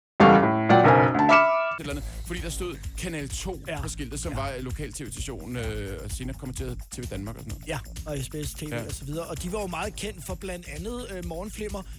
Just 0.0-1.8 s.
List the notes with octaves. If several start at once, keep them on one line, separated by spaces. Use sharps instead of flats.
F#1 E2 G3 A4 F5 C#6
A2
A#2 F#3 D5 F#5 G5
F#1 B1 A#4 C5 G#5
D2 A5
E5 B5 D6 F6 C#7 E7